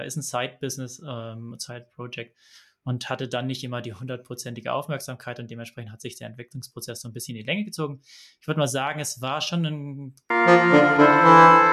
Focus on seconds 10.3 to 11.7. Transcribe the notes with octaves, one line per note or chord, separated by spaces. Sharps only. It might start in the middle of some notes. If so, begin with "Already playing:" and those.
Already playing: A#3 F4 A#4 F5
F3
D3
D3 E4 A4 C5
E3